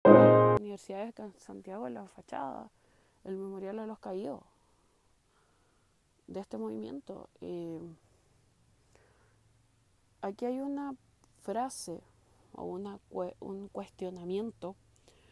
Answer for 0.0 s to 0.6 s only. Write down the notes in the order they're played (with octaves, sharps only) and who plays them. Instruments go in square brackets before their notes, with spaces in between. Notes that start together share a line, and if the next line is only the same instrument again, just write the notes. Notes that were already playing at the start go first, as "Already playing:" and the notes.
[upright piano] A#2 G#3 C4 D#4 C5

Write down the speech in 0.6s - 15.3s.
Universidad de Santiago en la fachada, el Memorial de los Caídos de este movimiento. Aquí hay una frase o una, un cuestionamiento